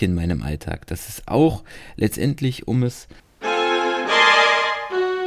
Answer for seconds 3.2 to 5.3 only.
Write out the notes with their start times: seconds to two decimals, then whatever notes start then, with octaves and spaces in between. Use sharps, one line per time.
3.43 C4 F4 A4 G#5
4.07 A#4 D5 D#5 G#5 A5 C6
4.90 F#4